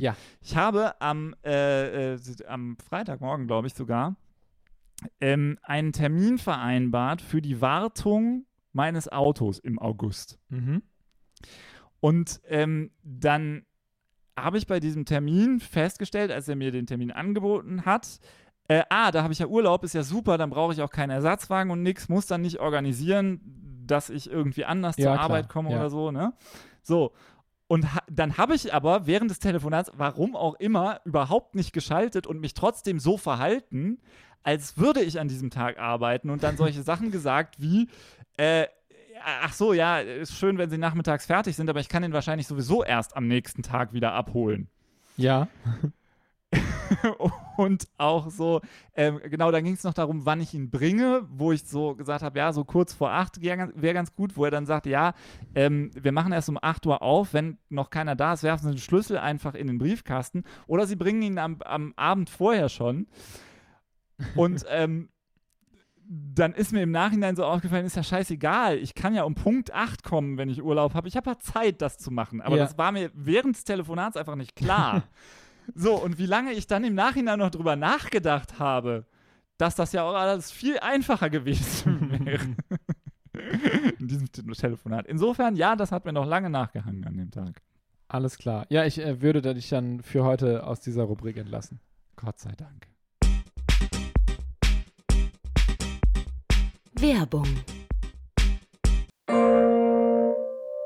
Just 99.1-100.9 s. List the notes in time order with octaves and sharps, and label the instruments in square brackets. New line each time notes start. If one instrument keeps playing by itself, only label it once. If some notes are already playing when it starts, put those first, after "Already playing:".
[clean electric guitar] A#3 [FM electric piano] C5 D5